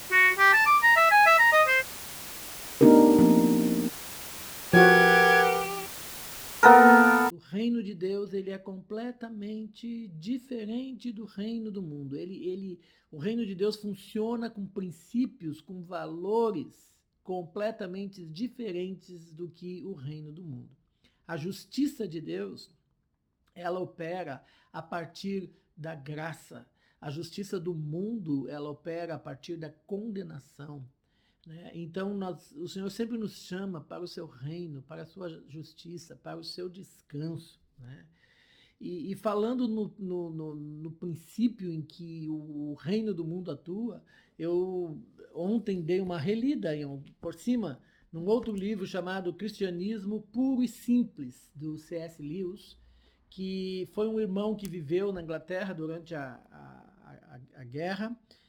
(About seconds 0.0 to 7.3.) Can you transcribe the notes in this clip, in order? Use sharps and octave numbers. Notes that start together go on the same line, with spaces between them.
F#4
G4
A5
D6
A#5
E5
G#5
E5
A#5
D#5
C5
A3 B3 D4 D#4 G4 A#4
F3 A#3 C4
F3 F#4 G4 A#4 B4 F#5 G#6
A#3 B3 A4 A#4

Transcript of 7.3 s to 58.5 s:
O reino de Deus ele é completamente diferente do reino do mundo. Ele, ele, o reino de Deus funciona com princípios, com valores completamente diferentes do que o reino do mundo. A justiça de Deus ela opera a partir da graça. A justiça do mundo ela opera a partir da condenação. Né? Então, nós, o Senhor sempre nos chama para o seu reino, para a sua justiça, para o seu descanso. Né? E, e, falando no, no, no, no, princípio em que o, reino do mundo atua, eu ontem dei uma relida por cima num outro livro chamado Cristianismo Puro e Simples, do C.S. Lewis, que foi um irmão que viveu na Inglaterra durante a, a, a, a guerra